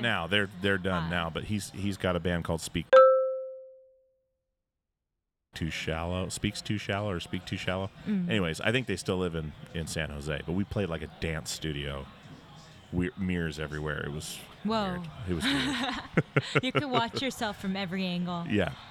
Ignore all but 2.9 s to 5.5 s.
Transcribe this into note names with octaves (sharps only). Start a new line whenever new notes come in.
C5 E6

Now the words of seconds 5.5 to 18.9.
Too Shallow. Speaks Too Shallow or Speak Too Shallow. Mm. Anyways, I think they still live in in San Jose. But we played like a dance studio. We, mirrors everywhere. It was Whoa. weird. It was weird. you could watch yourself from every angle. yeah,